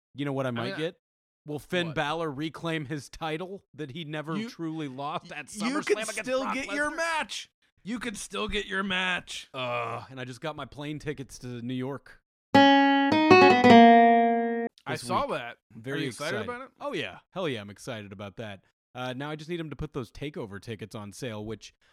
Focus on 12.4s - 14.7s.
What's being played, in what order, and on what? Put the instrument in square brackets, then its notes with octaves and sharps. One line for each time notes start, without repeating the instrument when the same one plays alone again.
[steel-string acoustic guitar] C#4
D#4
F#4
C#4
B3
B3
A#3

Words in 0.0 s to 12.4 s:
You know what I might mean, get? Will Finn What? Balor reclaim his title that he never You- truly lost at SummerSlam you against still Brock get your match. You could still get your match. Uh, and I just got my plane tickets to New York.